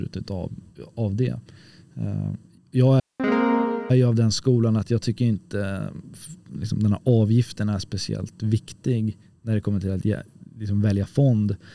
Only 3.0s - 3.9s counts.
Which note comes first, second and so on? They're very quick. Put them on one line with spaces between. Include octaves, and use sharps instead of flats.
C4 G#3 A#3 A#4